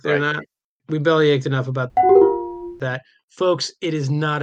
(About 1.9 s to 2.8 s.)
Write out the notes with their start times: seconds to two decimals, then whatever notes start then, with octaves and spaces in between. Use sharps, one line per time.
1.97 F#5
2.03 F#4
2.09 G4
2.15 A#4
2.21 F4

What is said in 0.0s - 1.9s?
they're Right. not. We bellyached enough about